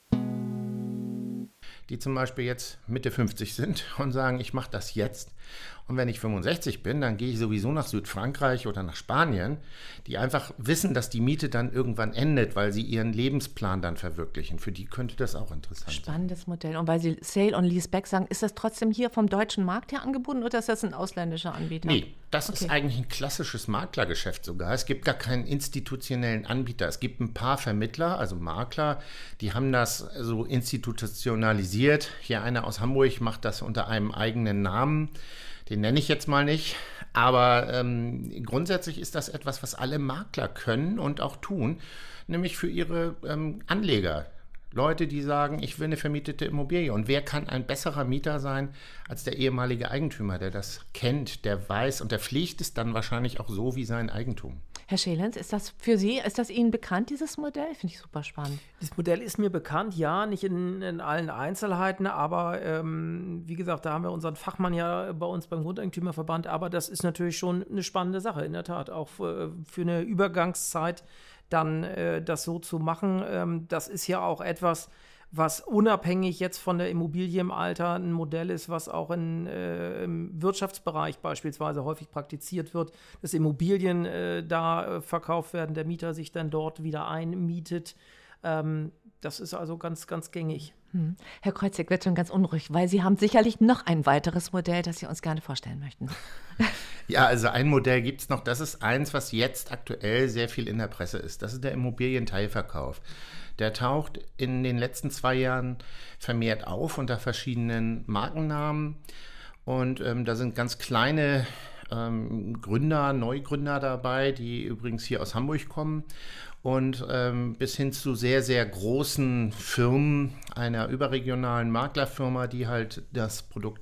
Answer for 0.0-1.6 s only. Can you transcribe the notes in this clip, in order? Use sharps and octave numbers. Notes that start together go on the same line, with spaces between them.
B2 G#3 B3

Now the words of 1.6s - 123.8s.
die zum Beispiel jetzt Mitte 50 sind und sagen, ich mache das jetzt. Und wenn ich 65 bin, dann gehe ich sowieso nach Südfrankreich oder nach Spanien, die einfach wissen, dass die Miete dann irgendwann endet, weil sie ihren Lebensplan dann verwirklichen. Für die könnte das auch interessant Spannendes sein. Spannendes Modell. Und weil Sie Sale und Lease Back sagen, ist das trotzdem hier vom deutschen Markt her angeboten oder ist das ein ausländischer Anbieter? Nee, das okay. ist eigentlich ein klassisches Maklergeschäft sogar. Es gibt gar keinen institutionellen Anbieter. Es gibt ein paar Vermittler, also Makler, die haben das so institutionalisiert. Hier einer aus Hamburg macht das unter einem eigenen Namen. Den nenne ich jetzt mal nicht. Aber ähm, grundsätzlich ist das etwas, was alle Makler können und auch tun, nämlich für ihre ähm, Anleger. Leute, die sagen, ich will eine vermietete Immobilie. Und wer kann ein besserer Mieter sein als der ehemalige Eigentümer, der das kennt, der weiß und der pflegt es dann wahrscheinlich auch so wie sein Eigentum. Herr Schelens, ist das für Sie, ist das Ihnen bekannt, dieses Modell? Finde ich super spannend. Das Modell ist mir bekannt, ja, nicht in, in allen Einzelheiten, aber ähm, wie gesagt, da haben wir unseren Fachmann ja bei uns beim Grundeigentümerverband, aber das ist natürlich schon eine spannende Sache, in der Tat, auch für, für eine Übergangszeit dann äh, das so zu machen. Ähm, das ist ja auch etwas, was unabhängig jetzt von der Immobilie im Alter ein Modell ist, was auch in, äh, im Wirtschaftsbereich beispielsweise häufig praktiziert wird, dass Immobilien äh, da äh, verkauft werden, der Mieter sich dann dort wieder einmietet. Ähm, das ist also ganz, ganz gängig. Hm. Herr Kreuzig wird schon ganz unruhig, weil Sie haben sicherlich noch ein weiteres Modell, das Sie uns gerne vorstellen möchten. Ja, also ein Modell gibt es noch. Das ist eins, was jetzt aktuell sehr viel in der Presse ist. Das ist der Immobilienteilverkauf. Der taucht in den letzten zwei Jahren vermehrt auf unter verschiedenen Markennamen. Und ähm, da sind ganz kleine ähm, Gründer, Neugründer dabei, die übrigens hier aus Hamburg kommen und ähm, bis hin zu sehr, sehr großen Firmen, einer überregionalen Maklerfirma, die halt das Produkt